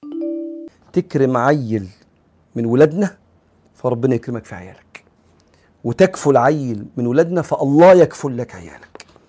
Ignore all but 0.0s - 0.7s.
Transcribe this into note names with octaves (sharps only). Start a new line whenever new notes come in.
D4
E4
D5